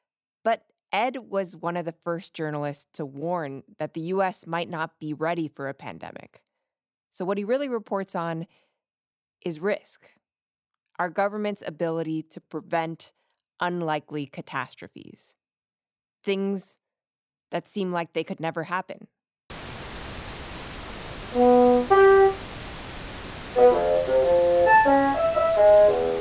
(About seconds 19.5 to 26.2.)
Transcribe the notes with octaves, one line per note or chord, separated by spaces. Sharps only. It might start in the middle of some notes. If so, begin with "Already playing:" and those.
B3
G4
B3
F2
C3
F3
A5
C#4
E5
E5
G#3
E2